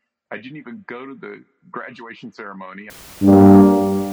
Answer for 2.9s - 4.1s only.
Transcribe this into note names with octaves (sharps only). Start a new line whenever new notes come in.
G2 G3 A#3